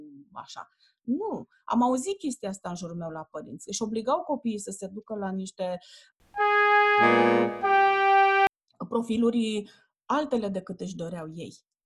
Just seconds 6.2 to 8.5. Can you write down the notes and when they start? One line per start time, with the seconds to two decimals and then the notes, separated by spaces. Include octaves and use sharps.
6.36 G#4 G#5
7.00 A#2 G#3 B3
7.63 G4 G5